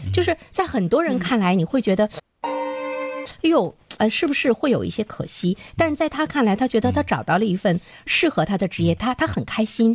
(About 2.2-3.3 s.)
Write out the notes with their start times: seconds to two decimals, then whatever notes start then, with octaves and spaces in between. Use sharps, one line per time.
2.44 D4 C5 A#5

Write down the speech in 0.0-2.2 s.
就是在很多人看来你会觉得，